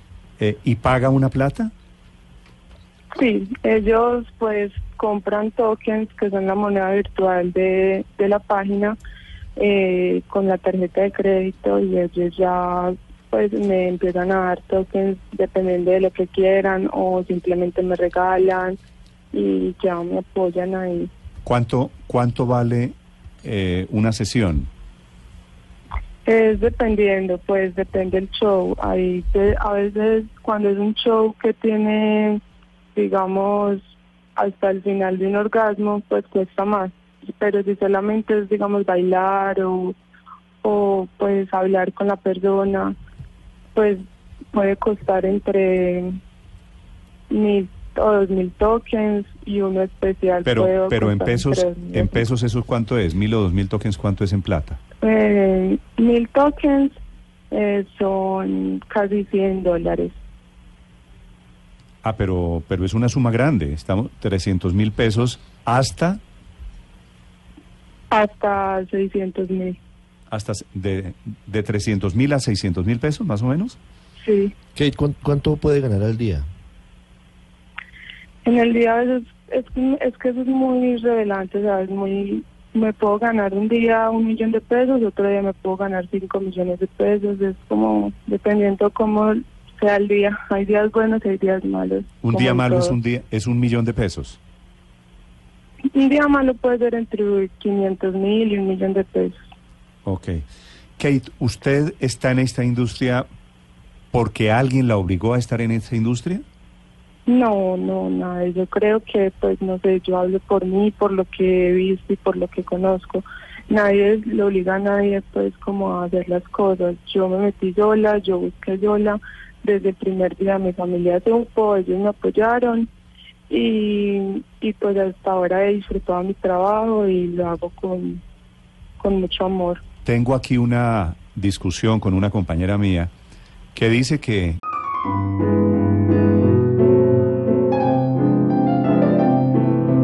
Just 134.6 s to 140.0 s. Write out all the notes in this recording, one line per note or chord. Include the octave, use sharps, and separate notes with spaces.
D#6
D6
C#6
C6
G2 B5
E3 G#3 B3
G2
E3 G#3 B3
B2
F#3 A3 C4
B2
F#3 A3 C4
G#5
C3 G5
F3 G#3 B3 D4
C3 G5
F5
F3 G#3 B3 D4 E5
D5
C3 G5
E3 A3
C3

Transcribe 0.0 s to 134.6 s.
eh, y paga una plata. Sí, ellos pues compran tokens que son la moneda virtual de, de la página eh, con la tarjeta de crédito y ellos ya pues me empiezan a dar tokens dependiendo de lo que quieran o simplemente me regalan y ya me apoyan ahí. ¿Cuánto, cuánto vale eh, una sesión? Es dependiendo, pues depende del show. Ahí a veces cuando es un show que tiene, digamos, hasta el final de un orgasmo, pues cuesta más. Pero si solamente es, digamos, bailar o, o pues hablar con la persona, pues puede costar entre mil o dos mil tokens y uno especial. Pero, pero en pesos, en pesos eso cuánto es, mil o dos mil tokens, ¿cuánto es en plata? Eh, mil tokens eh, son casi 100 dólares. Ah, pero, pero es una suma grande, estamos 300 mil pesos hasta... Hasta 600 mil. Hasta de, de 300 mil a 600 mil pesos, más o menos. Sí. Kate, ¿cuánto puede ganar al día? En el día es, es, es que eso es muy revelante, ¿sabes? Muy, me puedo ganar un día un millón de pesos, otro día me puedo ganar cinco millones de pesos, es como dependiendo cómo sea el día. Hay días buenos y hay días malos. Un día malo es un día es un millón de pesos. Un día malo puede ser entre 500 mil y un millón de pesos. Ok. Kate, ¿usted está en esta industria porque alguien la obligó a estar en esta industria? No, no, nada. Yo creo que, pues, no sé, yo hablo por mí, por lo que he visto y por lo que conozco. Nadie le obliga a nadie, pues, como a hacer las cosas. Yo me metí sola, yo busqué sola. desde el primer día mi familia supo, ellos me apoyaron y, y pues hasta ahora he disfrutado mi trabajo y lo hago con, con mucho amor. Tengo aquí una discusión con una compañera mía que dice que,